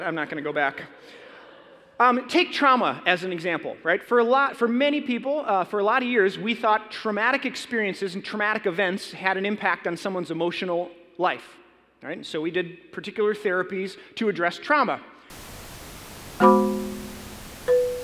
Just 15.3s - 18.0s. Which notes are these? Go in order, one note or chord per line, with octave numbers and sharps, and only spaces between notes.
G#3 B3 F#4 C5 B5 D6
B4